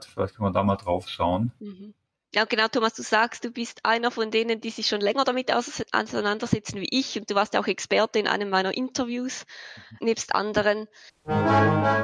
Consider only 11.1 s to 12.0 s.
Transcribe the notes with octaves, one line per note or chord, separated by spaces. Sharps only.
G#2 D#3
A3 C#4 E4
D#3
A3 C#4 E4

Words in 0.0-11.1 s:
Vielleicht können wir da mal drauf schauen. Mhm. Ja, genau, Thomas, du sagst, du bist einer von denen, die sich schon länger damit auseinandersetzen wie ich und du warst ja auch Experte in einem meiner Interviews, nebst anderen.